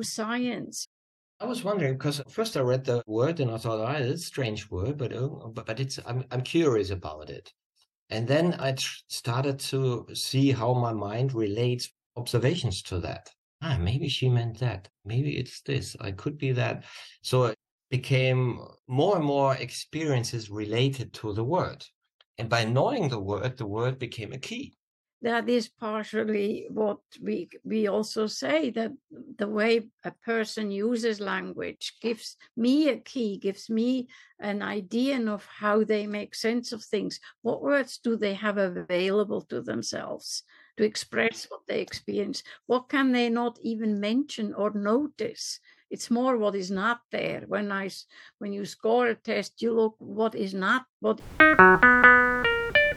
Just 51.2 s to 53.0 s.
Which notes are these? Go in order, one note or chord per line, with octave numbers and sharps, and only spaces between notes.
D#4
F#3
B3
B3
A#4
D5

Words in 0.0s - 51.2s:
science. I was wondering because first I read the word and I thought, oh, it's a strange word, but uh, but, but it's I'm I'm curious about it. And then I tr- started to see how my mind relates observations to that. Ah, maybe she meant that. Maybe it's this. I could be that. So it became more and more experiences related to the word. And by knowing the word, the word became a key that is partially what we we also say that the way a person uses language gives me a key gives me an idea of how they make sense of things. What words do they have available to themselves to express what they experience? What can they not even mention or notice? It's more what is not there. When i when you score a test you look what is not what